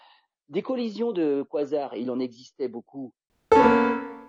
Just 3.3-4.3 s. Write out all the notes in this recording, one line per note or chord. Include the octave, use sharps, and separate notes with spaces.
A#3 B3 C#4 A4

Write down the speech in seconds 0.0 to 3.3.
Des collisions de quasars, il en existait beaucoup